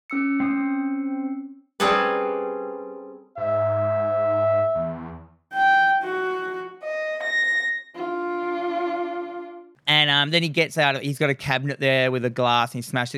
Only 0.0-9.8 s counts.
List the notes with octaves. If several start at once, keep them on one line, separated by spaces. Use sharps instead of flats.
C#4 E6 C#7
C4 D#6
G3 C4 C#4 G#4 A4 B4
G#2 E5
E2
G5
F#4
D#5
A#6
D4 F4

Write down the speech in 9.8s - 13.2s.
And um, then he gets out. Of he's got a cabinet there with a glass, and he smashed it.